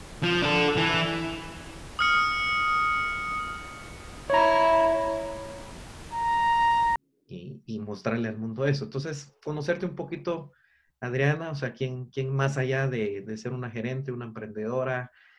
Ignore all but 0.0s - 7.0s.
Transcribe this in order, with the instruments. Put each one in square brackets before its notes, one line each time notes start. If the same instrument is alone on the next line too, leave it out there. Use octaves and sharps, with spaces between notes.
[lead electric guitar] F3
D4 A4
E3
[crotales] D#6 F6 C#7
[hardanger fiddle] E4 [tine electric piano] C#5 A#5
[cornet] A#5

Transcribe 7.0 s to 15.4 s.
y, y, mostrarle al mundo eso. Entonces, conocerte un poquito, Adriana, o sea, quién, quién más allá de, de ser una gerente, una emprendedora,